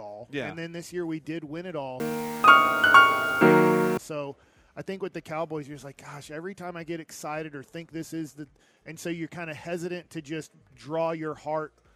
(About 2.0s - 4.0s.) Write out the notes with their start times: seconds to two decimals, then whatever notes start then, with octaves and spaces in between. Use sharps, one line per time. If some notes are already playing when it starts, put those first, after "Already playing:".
Already playing: D#3 A#3
2.44 D#6
2.48 C#6 F6
2.84 F#6
2.94 C#6 F6
3.41 D#3 F#3 A#3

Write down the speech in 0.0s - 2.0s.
all. Yeah. And then this year we did win it all.